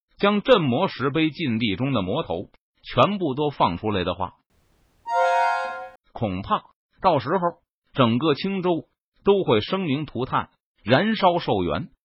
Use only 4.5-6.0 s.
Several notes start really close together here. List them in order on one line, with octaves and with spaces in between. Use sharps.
A#5 F5 C5 F#5 G#5